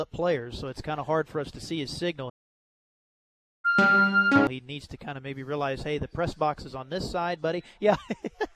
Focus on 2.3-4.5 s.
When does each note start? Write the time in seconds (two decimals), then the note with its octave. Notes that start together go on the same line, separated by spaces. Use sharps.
3.65 F6
3.78 G3
4.31 G#2 C#4